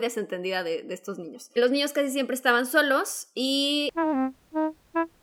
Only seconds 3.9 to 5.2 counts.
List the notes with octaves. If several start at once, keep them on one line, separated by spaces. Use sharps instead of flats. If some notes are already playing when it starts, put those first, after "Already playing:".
E4
D#4
C4
D#4
E4